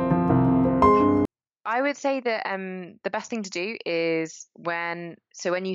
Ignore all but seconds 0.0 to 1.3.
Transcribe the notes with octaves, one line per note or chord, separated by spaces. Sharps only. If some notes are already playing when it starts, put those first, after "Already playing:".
Already playing: C2 C3 F3 C4
F3
C2
C3
C4
G#3 C6
G2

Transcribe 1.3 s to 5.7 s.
I would say that um, the best thing to do is when so when you